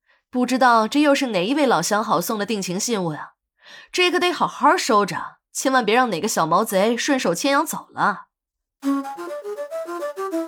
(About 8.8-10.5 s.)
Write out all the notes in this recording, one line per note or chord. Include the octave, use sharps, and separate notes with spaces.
C#4
G#5
F4
D5
G#4
D5
E5
F4
D5
G4
E4